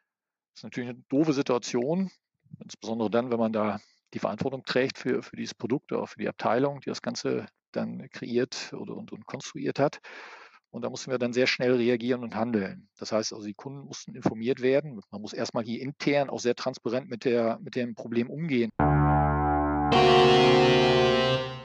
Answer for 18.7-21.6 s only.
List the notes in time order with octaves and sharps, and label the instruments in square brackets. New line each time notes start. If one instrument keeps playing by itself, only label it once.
[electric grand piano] D2
[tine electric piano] A#3 F#4 [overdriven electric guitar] G4 C5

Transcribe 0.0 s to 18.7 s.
Das ist natürlich eine doofe Situation, insbesondere dann, wenn man da die Verantwortung trägt für, für dieses Produkt oder für die Abteilung, die das Ganze dann kreiert oder und, und konstruiert hat. Und da mussten wir dann sehr schnell reagieren und handeln. Das heißt also, die Kunden mussten informiert werden. Man muss erstmal hier intern auch sehr transparent mit der, mit dem Problem umgehen.